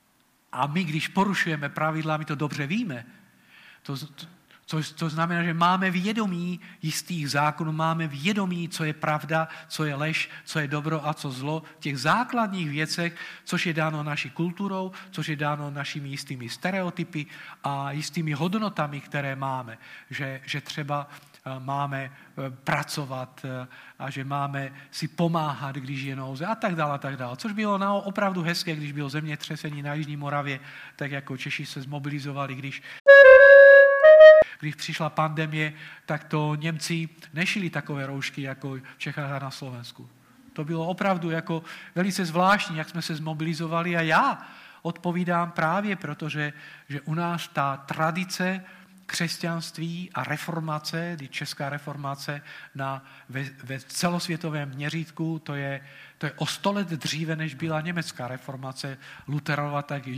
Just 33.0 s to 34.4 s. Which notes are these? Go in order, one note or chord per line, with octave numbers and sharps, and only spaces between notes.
C#5
C5
C#5
D#5
D#5